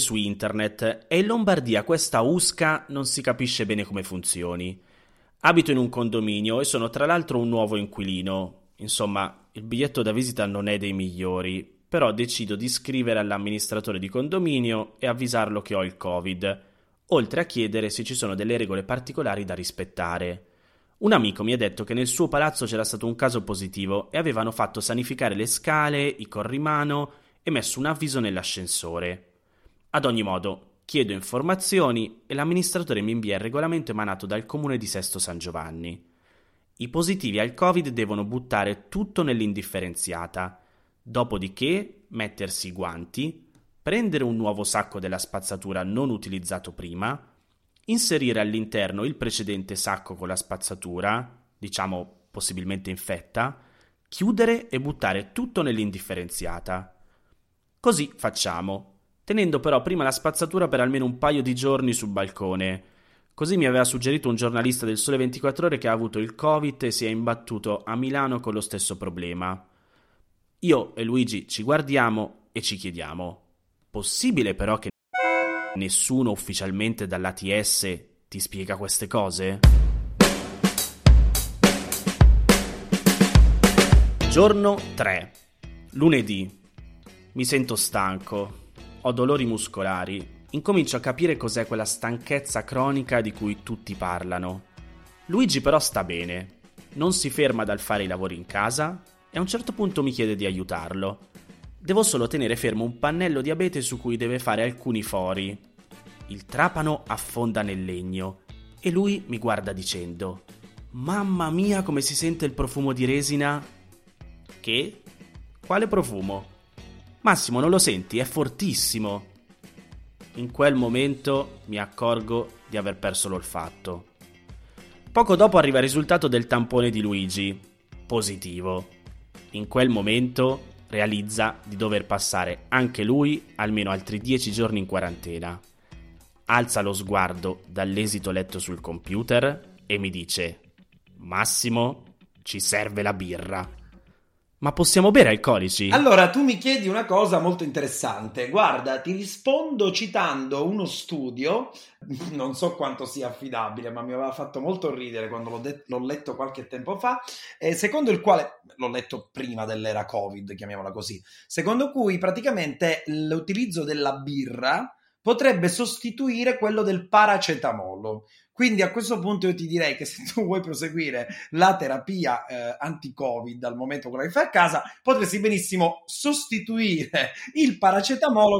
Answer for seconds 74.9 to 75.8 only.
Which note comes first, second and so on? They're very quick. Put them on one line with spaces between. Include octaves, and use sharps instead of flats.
F#5 C5 E4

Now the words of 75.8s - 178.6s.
nessuno ufficialmente dall'ATS ti spiega queste cose? Giorno 3. Lunedì. Mi sento stanco, ho dolori muscolari, incomincio a capire cos'è quella stanchezza cronica di cui tutti parlano. Luigi però sta bene, non si ferma dal fare i lavori in casa e a un certo punto mi chiede di aiutarlo. Devo solo tenere fermo un pannello di abete su cui deve fare alcuni fori. Il trapano affonda nel legno e lui mi guarda dicendo: Mamma mia, come si sente il profumo di resina? Che? Quale profumo? Massimo, non lo senti? È fortissimo. In quel momento mi accorgo di aver perso l'olfatto. Poco dopo arriva il risultato del tampone di Luigi. Positivo. In quel momento realizza di dover passare anche lui almeno altri 10 giorni in quarantena. Alza lo sguardo dall'esito letto sul computer e mi dice: Massimo, ci serve la birra. Ma possiamo bere alcolici? Allora, tu mi chiedi una cosa molto interessante. Guarda, ti rispondo citando uno studio, non so quanto sia affidabile, ma mi aveva fatto molto ridere quando l'ho, de- l'ho letto qualche tempo fa, eh, secondo il quale, l'ho letto prima dell'era Covid, chiamiamola così, secondo cui praticamente l'utilizzo della birra potrebbe sostituire quello del paracetamolo. Quindi a questo punto io ti direi che se tu vuoi proseguire la terapia eh, anti-Covid al momento quella che fai a casa, potresti benissimo sostituire il paracetamolo